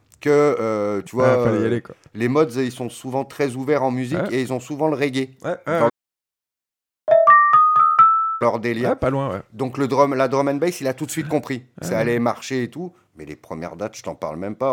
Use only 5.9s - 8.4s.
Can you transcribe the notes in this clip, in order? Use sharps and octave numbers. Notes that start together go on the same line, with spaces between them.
D#5 E5
D6 A#6
D#6
D#6 E6
E6